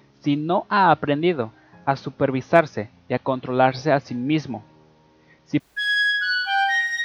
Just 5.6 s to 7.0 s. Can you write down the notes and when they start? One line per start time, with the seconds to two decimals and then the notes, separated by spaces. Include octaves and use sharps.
5.77 G#6
6.21 F#6
6.46 G5
6.68 A#6